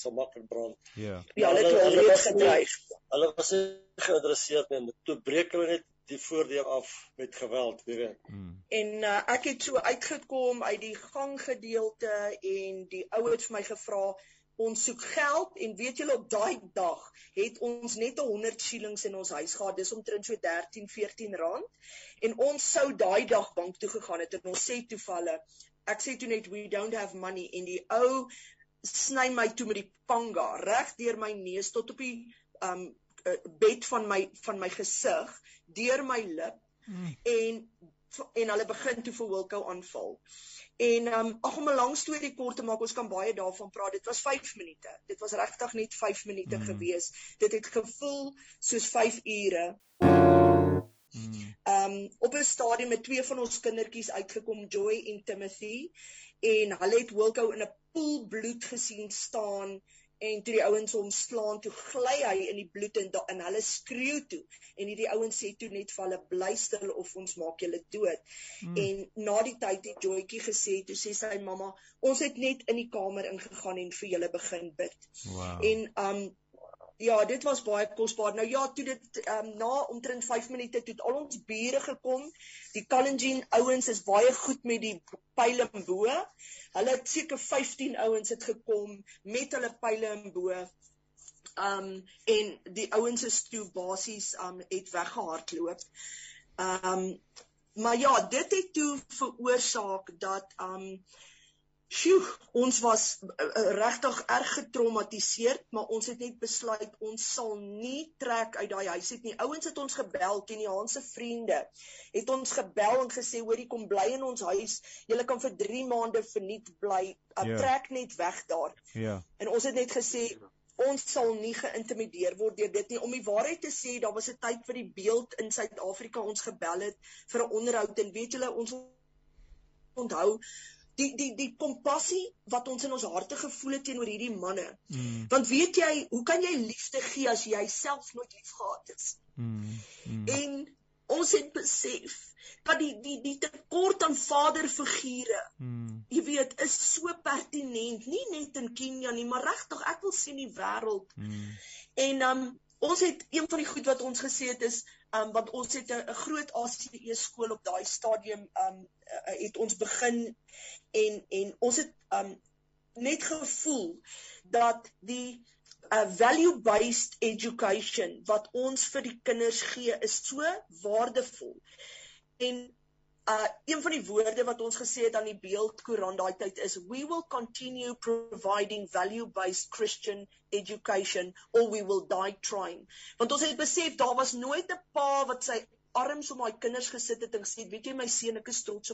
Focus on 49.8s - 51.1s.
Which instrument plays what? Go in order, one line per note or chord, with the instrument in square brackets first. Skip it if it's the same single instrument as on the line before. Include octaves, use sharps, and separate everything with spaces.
[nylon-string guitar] F#2 D3 F#3 [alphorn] F4